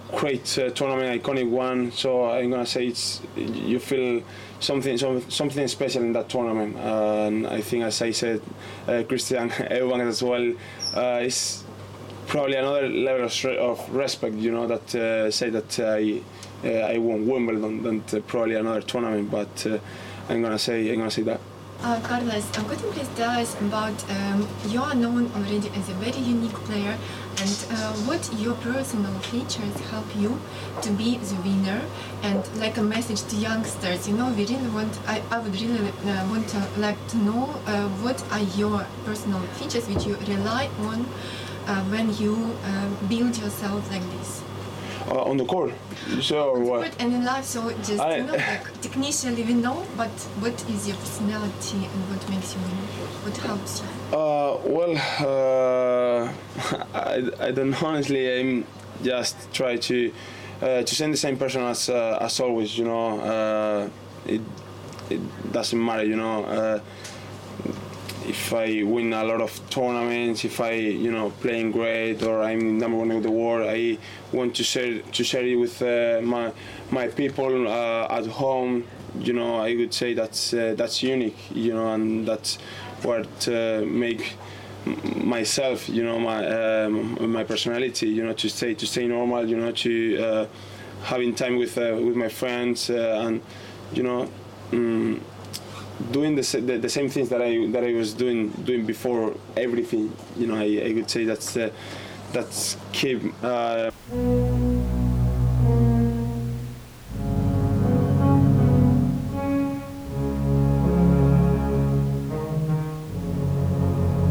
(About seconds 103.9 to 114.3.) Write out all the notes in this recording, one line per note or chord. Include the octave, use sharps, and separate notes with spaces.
B1 B2 B3
A#3
G#1 F#2 C#3
B3
C#4
B3
C#4
C#2 C#3
F3
D#3
D#3
F#1 F2 C#3
F3